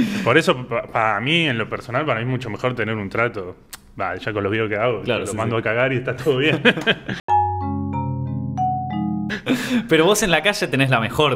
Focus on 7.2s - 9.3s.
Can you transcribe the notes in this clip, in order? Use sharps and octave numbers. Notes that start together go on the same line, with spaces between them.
F#2 G#5
C#3 G#3 C#4
C3 A#5
D#3 G#3 C4
C3 F#5
F3 G#3 D#4